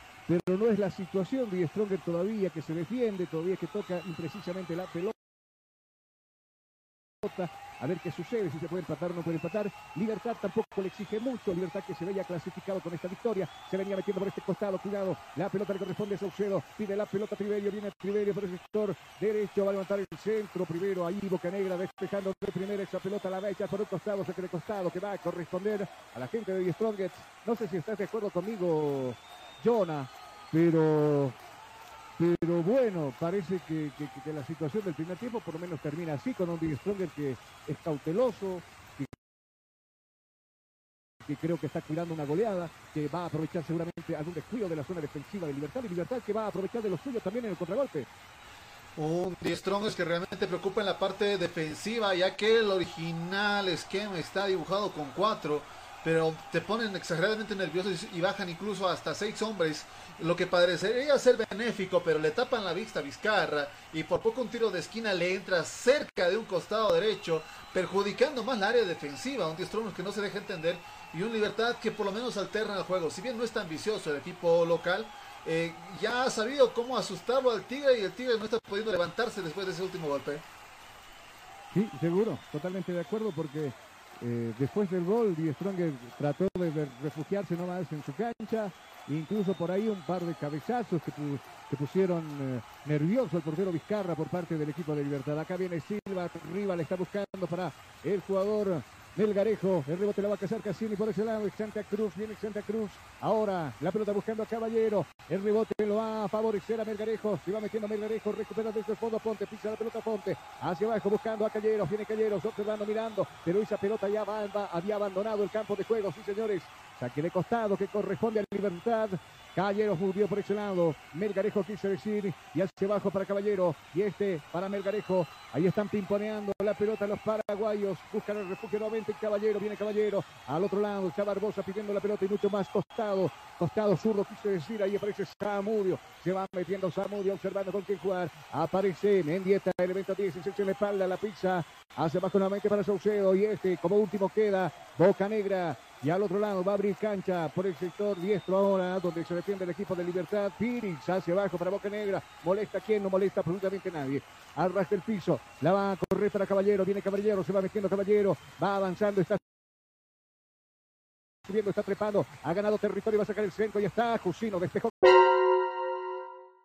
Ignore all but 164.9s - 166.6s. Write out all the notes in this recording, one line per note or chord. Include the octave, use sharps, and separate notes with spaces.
F#4 C5 A#5 B5 F6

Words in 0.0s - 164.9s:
Pero no es la situación de Stronger todavía que se defiende, todavía que toca imprecisamente la pelota a ver qué sucede, si se puede empatar o no puede empatar. Libertad tampoco le exige mucho, Libertad que se veía clasificado con esta victoria, se venía metiendo por este costado, cuidado, la pelota le corresponde a Saucedo, pide la pelota Triverio, viene Triverio por el sector derecho, va a levantar el centro primero, ahí Boca Negra despejando de primera esa pelota, la va a echar por el costado, se de costado, que va a corresponder a la gente de Strongest. No sé si estás de acuerdo conmigo, Jonah, pero pero bueno, parece que, la situación del primer tiempo por lo menos termina así, con un Big Stronger que es cauteloso, que, creo que está cuidando una goleada, que va a aprovechar seguramente algún descuido de la zona defensiva de Libertad, y Libertad que va a aprovechar de los suyos también en el contragolpe. Un Die Strongers que realmente preocupa en la parte defensiva, ya que el original esquema está dibujado con cuatro pero te ponen exageradamente nerviosos y bajan incluso hasta seis hombres, lo que parecería ser benéfico, pero le tapan la vista a Vizcarra y por poco un tiro de esquina le entra cerca de un costado derecho, perjudicando más la área defensiva, un Diestronus que no se deja entender y un Libertad que por lo menos alterna el juego, si bien no es tan ambicioso el equipo local, eh, ya ha sabido cómo asustarlo al Tigre y el Tigre no está pudiendo levantarse después de ese último golpe. Sí, seguro, totalmente de acuerdo porque eh, después del gol, Die Stronger trató de refugiarse nomás en su cancha, incluso por ahí un par de cabezazos que, pusieron eh, nervioso el portero Vizcarra por parte del equipo de Libertad. Acá viene Silva, arriba le está buscando para el jugador Melgarejo, el rebote la va a cazar Cassini por ese lado, Santa Cruz, viene Santa Cruz, ahora la pelota buscando a Caballero, el rebote lo va a favorecer a Melgarejo, se va metiendo Melgarejo, recupera desde el fondo Ponte, pisa la pelota Ponte, hacia abajo buscando a Calleros, viene Calleros, observando, mirando, pero esa pelota ya va, había abandonado el campo de juego, sí señores, saque de costado que corresponde a Libertad, Caballero murió por ese lado. Melgarejo quiso decir. Y hacia abajo para Caballero. Y este para Melgarejo. Ahí están pimponeando la pelota los paraguayos. Buscan el refugio nuevamente. Caballero. Viene Caballero. Al otro lado está Barbosa pidiendo la pelota y mucho más costado. Costado zurdo quiso decir. Ahí aparece Samudio. Se va metiendo Samudio observando con quién jugar. Aparece Mendieta. Elemento 10. Se en la espalda la pizza. Hacia abajo nuevamente para Saucedo. Y este como último queda Boca Negra. Y al otro lado va a abrir cancha por el sector diestro ahora, donde se defiende el equipo de Libertad. Piris hacia abajo para Boca Negra. ¿Molesta a quién? No molesta absolutamente nadie. Arrastra el piso. La va a correr para Caballero. Viene Caballero. Se va metiendo Caballero. Va avanzando. Está subiendo, está trepando, ha ganado territorio, va a sacar el centro y está Jusino, despejó